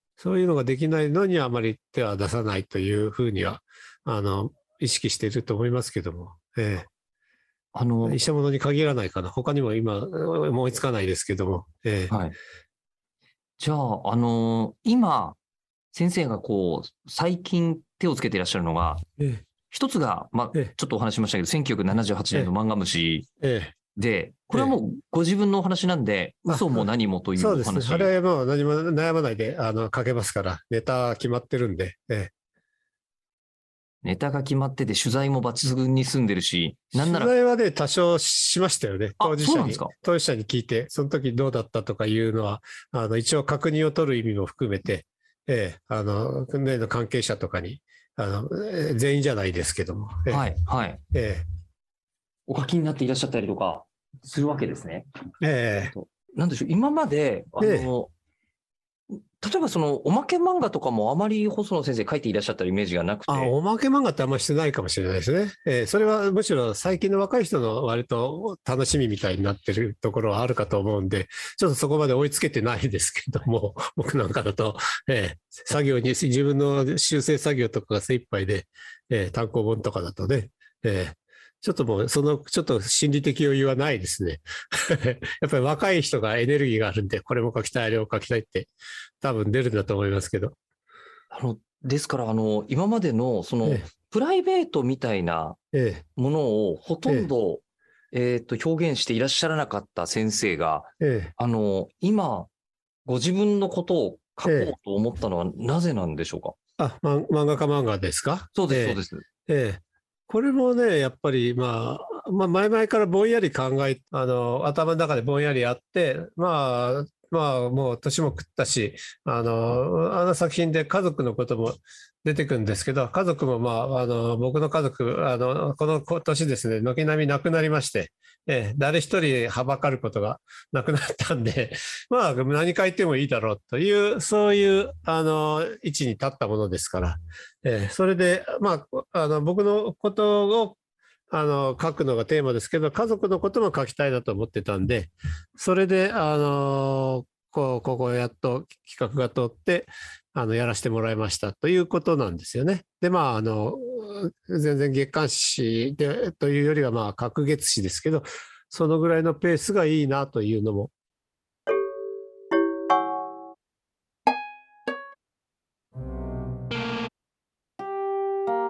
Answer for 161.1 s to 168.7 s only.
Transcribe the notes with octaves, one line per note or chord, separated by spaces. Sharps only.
G4 A4 C#5
E4 G4 C#5
C#5 F#5 G#5 C#6 E6
G#5
C#5
B1 C3
A3 A#3
G4
A#3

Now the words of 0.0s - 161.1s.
そういうのができないのにあまり手は出さないというふうには、あの、意識していると思いますけども。えあのえ、医者物に限らないかな。他にも今、思いつかないですけども。ええはい。じゃあ、あの今、先生がこう、最近手をつけていらっしゃるのが、え一つが、まあ、ええちょっとお話ししましたけど、1978年の漫画虫ええで、これはもうご自分のお話なんで、あ嘘も何もというおそうですね。話。あれはもう何も悩まないで、あの、書けますから、ネタ決まってるんで、えネタが決まってて取材も抜群に済んでるし、え。なんなら、取材はね、多少しましたよね。あ当事者に当事者に聞いて、その時どうだったとかいうのは、あの、一応確認を取る意味も含めて、ええ、あの、訓練の関係者とかに、あの、えー全員じゃないですけども、ええはい、はい。えお書きになっていらっしゃったりとか、するわけですね。え、ええ、なんでしょう、今まで、あの、え例えばその、おまけ漫画とかもあまり細野先生書いていらっしゃったイメージがなくて。あ、おまけ漫画ってあんましてないかもしれないですね。えーそれはむしろ最近の若い人の割と楽しみみたいになってるところはあるかと思うんで、ちょっとそこまで追いつけてないですけども、 僕なんかだと、えー作業に、自分の修正作業とかが精一杯で、えー単行本とかだとね、えーちょっともう、その、ちょっと心理的余裕はないですね。やっぱり若い人がエネルギーがあるんで、これも書きたい、あれを書きたいって、多分出るんだと思いますけど。あの、ですから、あの、今までの、そのえ、プライベートみたいなえものをほとんど、えっと、表現していらっしゃらなかった先生が、えええあの、今、ご自分のことを書こうと思ったのはなぜなんでしょうか？あ、ま、漫画家漫画ですか？そうです、ええそうです。ええ。これもね、やっぱり、まあ、まあ、前々からぼんやり考え、あの、頭の中でぼんやりあって、まあ、まあ、もう年も食ったし、あの、あの作品で家族のことも出てくるんですけど、家族もまあ、あの、僕の家族、あの、この今年ですね、軒並み亡くなりまして、え、誰一人はばかることがなくなったんで、まあ、何書いてもいいだろうという、そういう、あの、位置に立ったものですから、えそれで、まあ、あの、僕のことを、あの、書くのがテーマですけど、家族のことも書きたいなと思ってたんで、それで、あの、こう、ここやっと企画が通って、あの、やらせてもらいましたということなんですよね。で、まあ、あの、全然月刊誌で、というよりは、まあ、隔月誌ですけど、そのぐらいのペースがいいなというのも